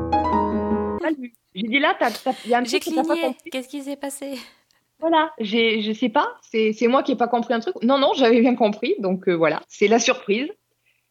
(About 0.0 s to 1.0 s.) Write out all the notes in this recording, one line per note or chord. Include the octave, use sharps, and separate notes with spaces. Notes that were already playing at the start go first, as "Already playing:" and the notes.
Already playing: E2
D#4 G#5
B5
G#3 A#5
G#3
G#3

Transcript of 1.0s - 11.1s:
mal vu. J'ai dit là, il y a un truc que pas compris. Qu'est-ce qui s'est passé? Voilà, j'ai, je sais pas, c'est, c'est moi qui ai pas compris un truc. Non, non, j'avais bien compris, donc euh, voilà, c'est la surprise.